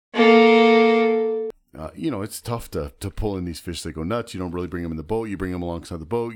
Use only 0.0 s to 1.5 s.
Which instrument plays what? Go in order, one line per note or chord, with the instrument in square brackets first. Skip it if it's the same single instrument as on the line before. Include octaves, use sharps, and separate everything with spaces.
[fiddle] A#3 A4